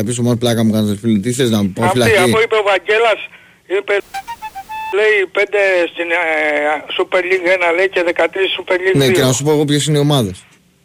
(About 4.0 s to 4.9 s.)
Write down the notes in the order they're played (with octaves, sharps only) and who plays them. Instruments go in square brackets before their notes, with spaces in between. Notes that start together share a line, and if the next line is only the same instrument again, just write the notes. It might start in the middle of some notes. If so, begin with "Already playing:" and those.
[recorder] G5
A#5
A5
G5
A5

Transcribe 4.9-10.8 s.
λέει 5 στην ε, Super League 1 λέει και 13 Super League 2. Ναι, και να σου πω εγώ ποιες είναι οι ομάδες.